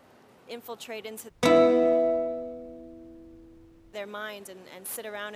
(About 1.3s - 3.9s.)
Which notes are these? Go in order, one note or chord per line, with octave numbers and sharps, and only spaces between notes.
B3 E4